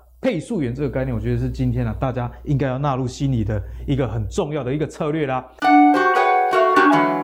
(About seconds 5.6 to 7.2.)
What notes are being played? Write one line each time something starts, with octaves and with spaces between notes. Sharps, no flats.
D4 F#5
F#4 G4 C5
F#4 G#4 B4 C#5 F#5 G5
A3 F#4 A#4 F5
A#3 C#4 D4 F#4 G4
D3 E3 F#3 G#3 A#3